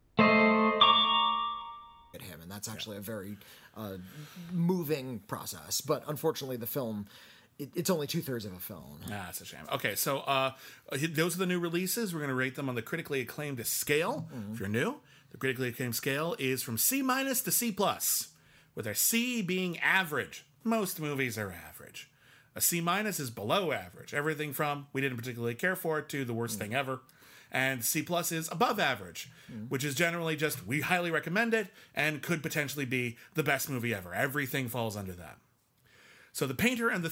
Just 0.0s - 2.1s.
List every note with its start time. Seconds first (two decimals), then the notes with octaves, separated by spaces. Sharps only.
0.19 A3 C5 D#5
0.81 A#5 C#6 D6